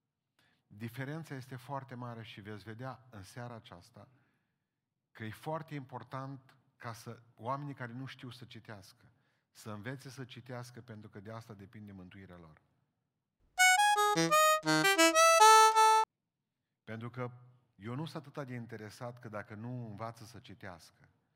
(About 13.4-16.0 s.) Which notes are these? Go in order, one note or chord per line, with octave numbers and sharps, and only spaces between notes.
F#5
G#5
G#4
E3
D#5
D#3
G4
E4
E5
A4
A4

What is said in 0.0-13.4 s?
Diferența este foarte mare și veți vedea în seara aceasta că e foarte important ca să oamenii care nu știu să citească, să învețe să citească pentru că de asta depinde mântuirea lor.